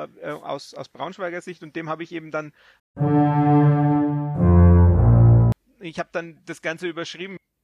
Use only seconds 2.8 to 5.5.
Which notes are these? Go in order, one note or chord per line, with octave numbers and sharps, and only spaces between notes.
D3
F2
A#1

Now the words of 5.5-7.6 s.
ich habe dann das Ganze überschrieben,